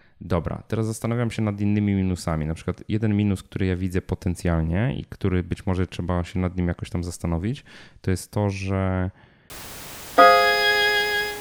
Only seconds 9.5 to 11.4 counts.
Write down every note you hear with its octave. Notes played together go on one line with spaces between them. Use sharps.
G#4 C5 F5 D#6 G#6